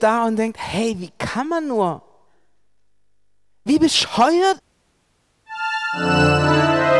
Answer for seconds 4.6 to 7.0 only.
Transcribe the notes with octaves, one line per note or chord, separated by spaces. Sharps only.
A5 F6
F2 D3 E6 F#6 E7
D3 D#4 E4 A5 E6 F#6
C5 D#5 E5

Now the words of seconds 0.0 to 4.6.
da und denkt, hey, wie kann man nur? Wie bescheuert